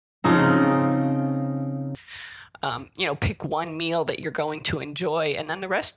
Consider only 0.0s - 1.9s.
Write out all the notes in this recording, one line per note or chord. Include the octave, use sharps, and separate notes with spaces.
C#3 F3 C4 D#4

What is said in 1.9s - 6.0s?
Um, you know, pick one meal that you're going to enjoy, and then the rest